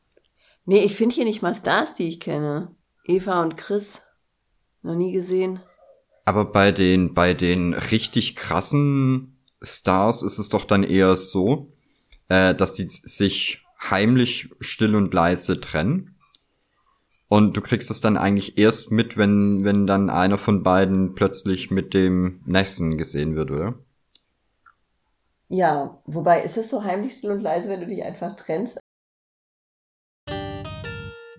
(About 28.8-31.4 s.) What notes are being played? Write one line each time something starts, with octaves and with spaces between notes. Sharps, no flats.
G#1 C#2 F#2 D4 G4
D#4
A#4 A5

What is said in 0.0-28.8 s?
Nee, ich finde hier nicht mal Stars, die ich kenne. Eva und Chris. Noch nie gesehen. Aber bei den, bei den richtig krassen Stars ist es doch dann eher so, äh, dass die sich heimlich still und leise trennen. Und du kriegst es dann eigentlich erst mit, wenn, wenn dann einer von beiden plötzlich mit dem nächsten gesehen wird, oder? Ja, wobei ist es so heimlich still und leise, wenn du dich einfach trennst?